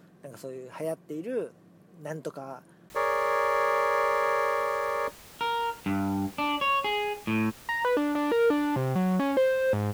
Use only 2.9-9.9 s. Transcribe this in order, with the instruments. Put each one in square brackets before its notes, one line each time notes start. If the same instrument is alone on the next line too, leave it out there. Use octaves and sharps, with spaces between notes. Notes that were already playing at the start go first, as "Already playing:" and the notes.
[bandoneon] G#4 A#4 C#5 D5
[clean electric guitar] A#4
G2
D4
C#5
G#4
A2
[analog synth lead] A#5
B4
D4
D4
A#4
D4
C3
F#3
C#4
C5
G#2